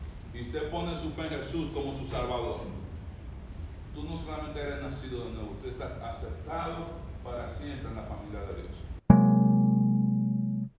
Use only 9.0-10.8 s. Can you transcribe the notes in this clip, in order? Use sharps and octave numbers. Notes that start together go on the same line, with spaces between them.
C3 F#3 G#3 A#3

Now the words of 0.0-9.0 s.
y usted pone su fe en Jesús como su Salvador, tú no solamente eres nacido de nuevo, usted estás aceptado para siempre en la familia de Dios.